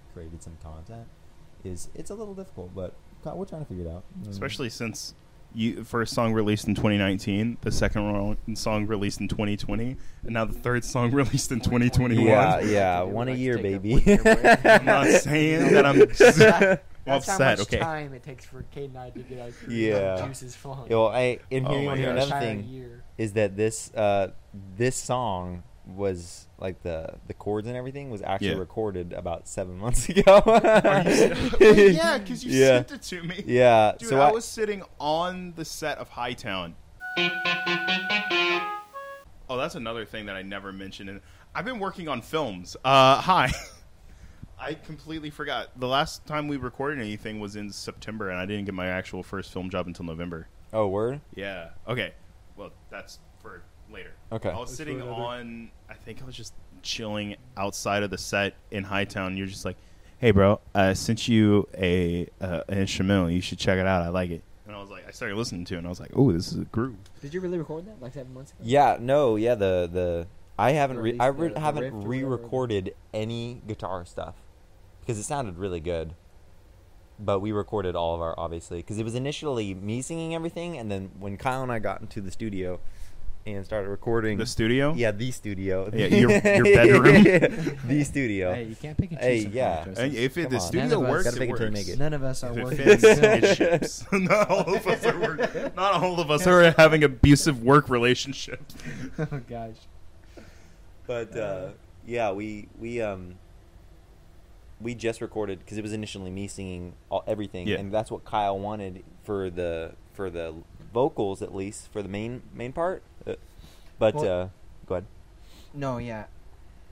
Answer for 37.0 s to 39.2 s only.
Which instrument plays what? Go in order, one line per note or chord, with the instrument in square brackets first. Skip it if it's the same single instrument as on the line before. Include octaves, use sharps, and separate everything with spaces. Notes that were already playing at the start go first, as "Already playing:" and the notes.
Already playing: [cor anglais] F#5
[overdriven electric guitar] F3
F3
F3
F#3
G#3
[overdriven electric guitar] F3 [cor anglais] F5
[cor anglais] G#4
C#5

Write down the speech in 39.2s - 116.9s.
Oh, that's another thing that I never mentioned. And I've been working on films. Uh, hi. I completely forgot. The last time we recorded anything was in September, and I didn't get my actual first film job until November. oh word. Yeah. Okay. Well, that's for later. Okay. I was That's sitting on. I think I was just chilling outside of the set in Hightown. You're just like, "Hey, bro, I sent you a uh, an instrumental. You should check it out. I like it." And I was like, I started listening to it, and I was like, "Oh, this is a groove." Did you really record that like seven months ago? Yeah, no, yeah, the the I haven't re- I re- the haven't whatever. re-recorded any guitar stuff because it sounded really good. But we recorded all of our obviously because it was initially me singing everything, and then when Kyle and I got into the studio and started recording The studio. Yeah, the studio. Yeah, your- your bedroom. the studio. Hey, you can't pick and choose. Hey, sometimes, yeah. Joseph. And if it, Come the on. studio None of us- works, Gotta it make it till you make it. None of us are If it working. fits, it ships. not all of us are working. Not all of us are having abusive work relationships. oh gosh. But uh, yeah, we we um we just recorded because it was initially me singing all, everything, Yeah. and that's what Kyle wanted for the for the vocals at least for the main main part. But Well- uh, go ahead. No, yeah.